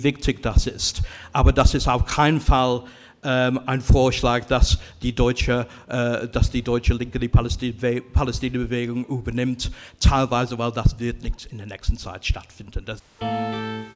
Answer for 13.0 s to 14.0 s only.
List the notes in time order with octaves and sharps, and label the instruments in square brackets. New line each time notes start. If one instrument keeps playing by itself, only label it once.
[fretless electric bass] A2 [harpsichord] A#3 [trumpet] A4
[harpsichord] G4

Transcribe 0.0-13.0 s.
wichtig das ist. Aber das ist auf keinen Fall ähm, ein Vorschlag, dass die deutsche, äh, dass die deutsche Linke die Palästina-Bewegung übernimmt, teilweise, weil das wird nicht in der nächsten Zeit stattfinden. Das,